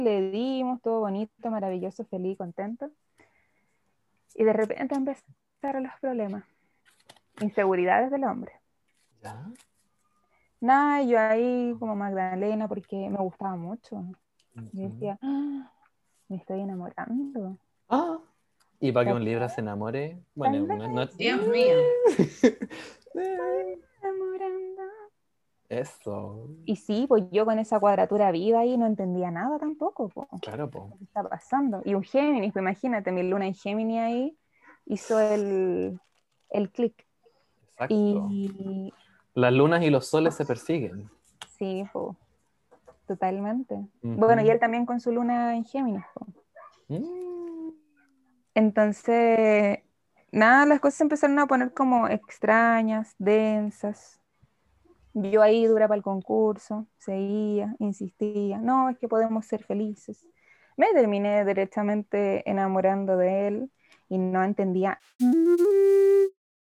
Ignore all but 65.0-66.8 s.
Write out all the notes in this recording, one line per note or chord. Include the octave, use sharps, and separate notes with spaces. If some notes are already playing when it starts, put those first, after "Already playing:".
B3
E4
F4
F4
G#4
G4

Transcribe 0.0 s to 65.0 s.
le dimos, todo bonito, maravilloso, feliz, contento. Y de repente empezaron los problemas inseguridades del hombre. ¿Ya? Nada, yo ahí como Magdalena porque me gustaba mucho. Yo decía, ah, me estoy enamorando. Ah, y para que un libro se enamore, bueno, no, Dios mío. enamorando. Eso. Y sí, pues yo con esa cuadratura viva ahí no entendía nada tampoco. Claro, po. ¿Qué está pasando? Y un Géminis, pues imagínate, mi luna en Géminis ahí hizo el, el clic. Y... Las lunas y los soles se persiguen. Sí, totalmente. Bueno, y él también con su luna en Géminis. Mm. Entonces, nada, las cosas empezaron a poner como extrañas, densas. Yo ahí dura para el concurso, seguía, insistía, no, es que podemos ser felices. Me terminé derechamente enamorando de él y no entendía